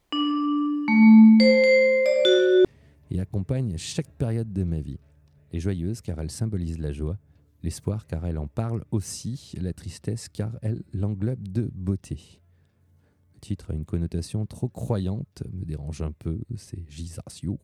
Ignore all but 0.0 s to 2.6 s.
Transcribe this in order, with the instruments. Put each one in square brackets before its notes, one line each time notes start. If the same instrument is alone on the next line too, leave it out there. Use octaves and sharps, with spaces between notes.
[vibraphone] D4
A3
C5
C5
D5
F#4